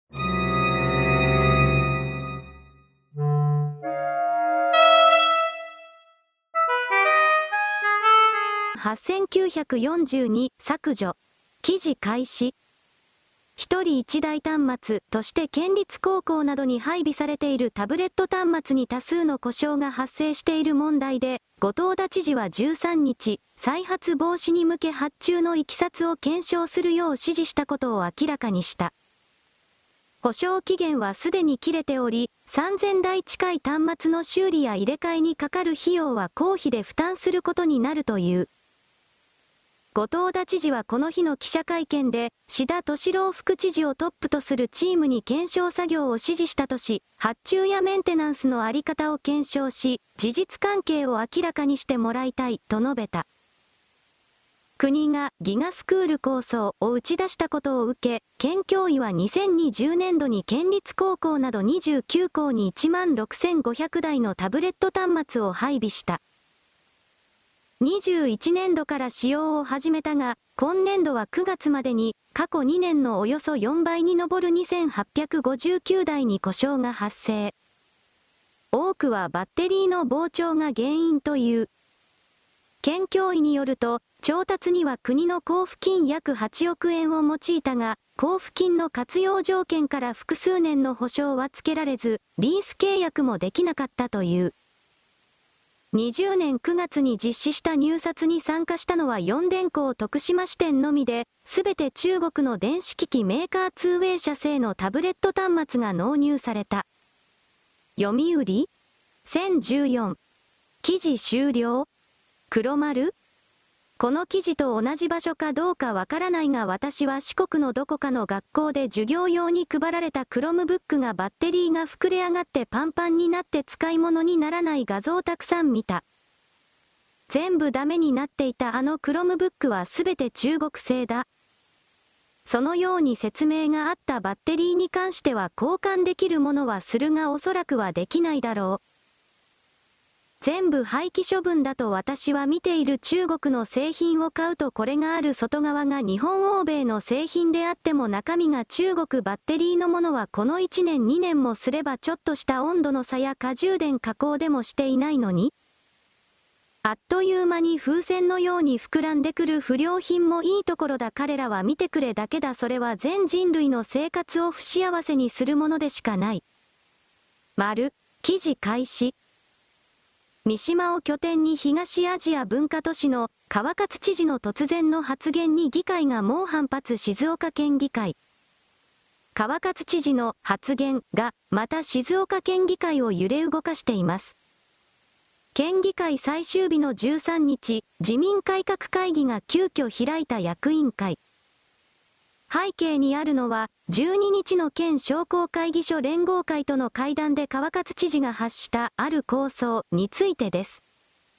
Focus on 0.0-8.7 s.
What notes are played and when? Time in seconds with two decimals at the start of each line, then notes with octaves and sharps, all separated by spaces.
0.13 C#2 C3 F#3 D#6 B6
3.14 D3
3.83 D#4 C#5 F5
4.74 E5
5.11 E5
6.55 E5
6.69 B4
6.91 G4
7.05 D#5
7.52 G#5
7.84 G#4
8.03 A4
8.34 G#4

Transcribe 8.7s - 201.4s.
938,942、削除。記事開始。一人一台端末として県立高校などに配備されているタブレット端末に多数の故障が発生している問題で、後藤田知事は13日、再発防止に向け発注のいきさつを検証するよう指示したことを明らかにした。保証期限はすでに切れており、3000台近い端末の修理や入れ替えにかかる費用は公費で負担することになるという。後藤田知事はこの日の記者会見で、志田敏郎副知事をトップとするチームに検証作業を指示したとし、発注やメンテナンスのあり方を検証し、事実関係を明らかにしてもらいたい、と述べた。国がギガスクール構想を打ち出したことを受け、県教委は2020年度に県立高校など29校に16,500台のタブレット端末を配備した。21年度から使用を始めたが、今年度は9月までに、過去2年のおよそ4倍に上る2859台に故障が発生。多くはバッテリーの膨張が原因という。県教委によると、調達には国の交付金約8億円を用いたが、交付金の活用条件から複数年の保証は付けられず、リース契約もできなかったという。20年9月に実施した入札に参加したのは4電工徳島支店のみで、すべて中国の電子機器メーカーツーウェイ社製のタブレット端末が納入された。読売 ?1014。記事終了？黒丸？この記事と同じ場所かどうかわからないが私は四国のどこかの学校で授業用に配られたクロムブックがバッテリーが膨れ上がってパンパンになって使い物にならない画像をたくさん見た。全部ダメになっていたあのクロムブックはすべて中国製だ。そのように説明があったバッテリーに関しては交換できるものはするがおそらくはできないだろう。全部廃棄処分だと私は見ている中国の製品を買うとこれがある外側が日本欧米の製品であっても中身が中国バッテリーのものはこの1年2年もすればちょっとした温度の差や過充電加工でもしていないのに あっという間に風船のように膨らんでくる不良品もいいところだ彼らは見てくれだけだそれは全人類の生活を不幸せにするものでしかない。丸、記事開始。三島を拠点に東アジア文化都市の川勝知事の突然の発言に議会が猛反発静岡県議会。川勝知事の発言が、また静岡県議会を揺れ動かしています。県議会最終日の13日、自民改革会議が急遽開いた役員会。背景にあるのは、12日の県商工会議所連合会との会談で川勝知事が発したある構想についてです。